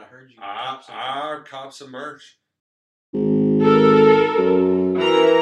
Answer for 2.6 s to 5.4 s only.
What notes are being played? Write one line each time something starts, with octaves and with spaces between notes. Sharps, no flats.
G#1
A4 A#4
F#2
E3 A#4 A#5